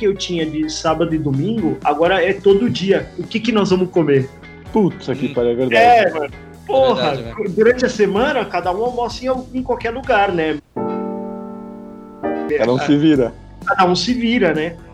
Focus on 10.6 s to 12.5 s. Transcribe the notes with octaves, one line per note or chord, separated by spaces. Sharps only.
A#2 G3 D4 A4
A#3 D#4 G4 D5